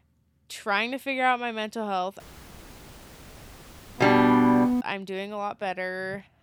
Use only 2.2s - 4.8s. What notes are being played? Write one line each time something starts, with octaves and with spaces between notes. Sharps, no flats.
B2 G3 B3 D4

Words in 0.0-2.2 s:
trying to figure out my mental health.